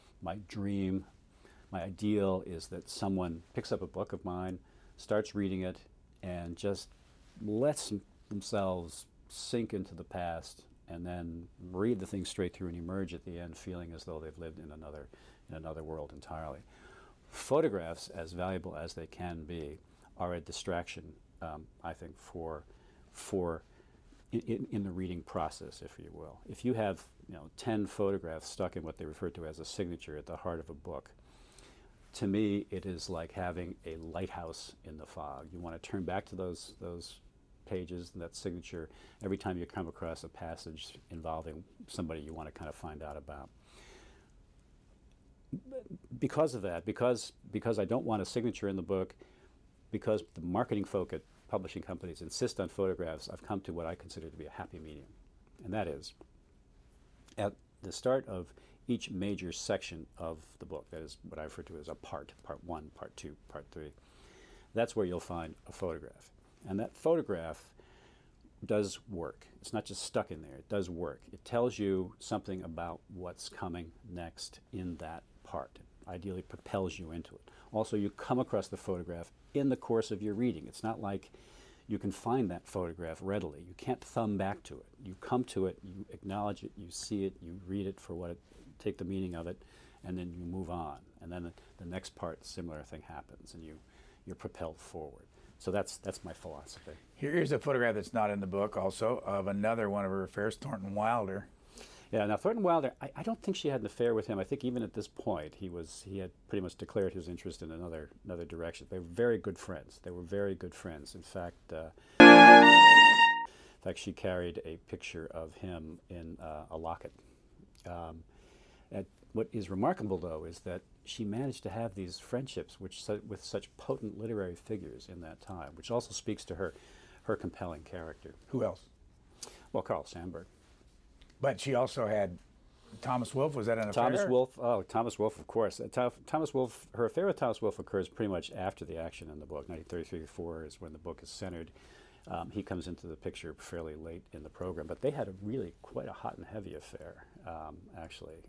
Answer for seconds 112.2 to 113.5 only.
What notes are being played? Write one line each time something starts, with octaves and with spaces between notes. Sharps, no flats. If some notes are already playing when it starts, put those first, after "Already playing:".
Already playing: F3 A#3 D4 G#5
A#5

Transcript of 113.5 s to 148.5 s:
in fact, she carried a picture of him in uh, a locket. Um, what is remarkable, though, is that she managed to have these friendships which, with such potent literary figures in that time, which also speaks to her her compelling character. Who else? Well, Carl Sandburg. But she also had Thomas Wolfe. Was that an Thomas affair? Thomas Wolfe, oh, Thomas Wolfe, of course. Uh, Thomas Wolfe, her affair with Thomas Wolfe occurs pretty much after the action in the book. 1933-4 is when the book is centered. Um, he comes into the picture fairly late in the program, but they had a really quite a hot and heavy affair, um, actually.